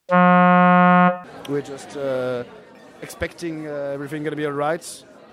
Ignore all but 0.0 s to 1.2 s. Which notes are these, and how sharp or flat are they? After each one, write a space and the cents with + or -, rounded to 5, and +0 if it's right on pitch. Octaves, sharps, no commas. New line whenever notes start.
F3 +45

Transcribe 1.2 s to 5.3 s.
We're just uh, expecting uh, everything gonna be alright,